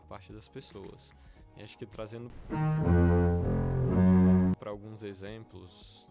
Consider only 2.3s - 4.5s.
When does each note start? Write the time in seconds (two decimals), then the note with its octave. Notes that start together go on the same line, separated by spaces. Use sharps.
2.52 D#3
2.83 F2
3.43 F1
3.91 F#2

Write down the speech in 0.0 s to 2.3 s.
parte das pessoas. E acho que trazendo